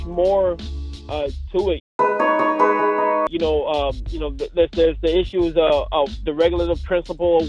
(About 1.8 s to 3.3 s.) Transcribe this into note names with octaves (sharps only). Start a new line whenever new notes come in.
G#3 B4
D#4 C#5
D#4 C#5
G#3 B4
G#3
D#4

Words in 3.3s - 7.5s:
You know, um, you know, there's there's the issues of, of the regulative principle of